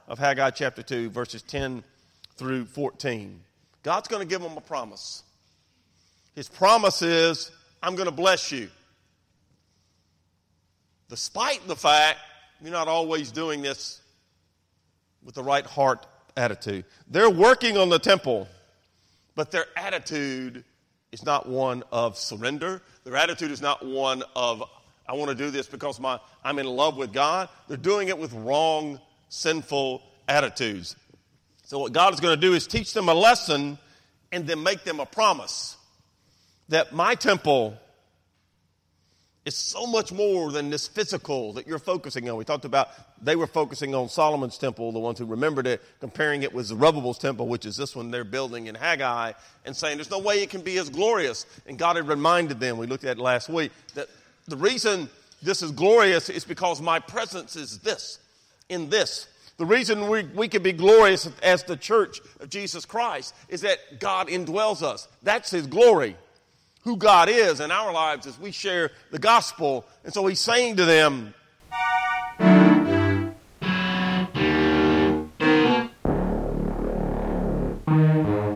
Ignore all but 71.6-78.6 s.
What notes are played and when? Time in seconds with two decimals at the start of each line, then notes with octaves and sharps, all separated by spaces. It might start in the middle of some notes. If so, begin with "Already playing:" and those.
71.71 F#5 A#5 D6
72.38 D#3 F#3 A3 D4 E4
72.84 G2 E4
73.63 F#3 E4
74.35 D#2 D3 G3
75.41 D#3 B3 C5
75.65 B2 A#3
76.05 D1
77.87 D#3
78.24 G#2